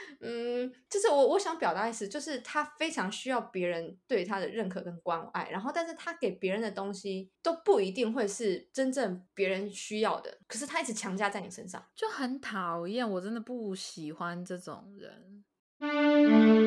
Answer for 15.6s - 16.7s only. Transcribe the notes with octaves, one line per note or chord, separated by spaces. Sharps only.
D4
A3